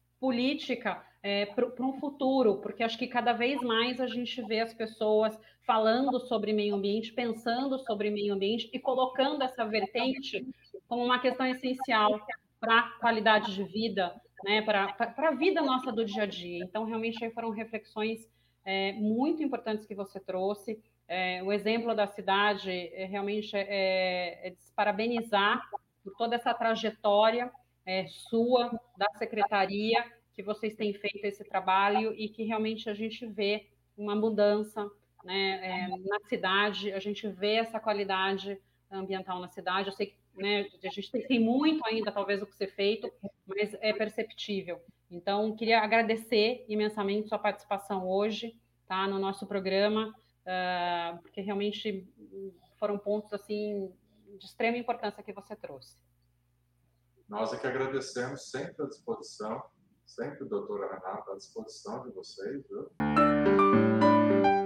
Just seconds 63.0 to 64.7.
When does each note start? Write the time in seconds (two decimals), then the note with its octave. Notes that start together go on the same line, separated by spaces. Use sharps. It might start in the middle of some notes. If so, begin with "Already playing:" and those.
Already playing: D2
63.16 D4 E6
63.46 G3
63.59 D6
63.73 A2
64.01 D4 B5
64.30 G3
64.44 G5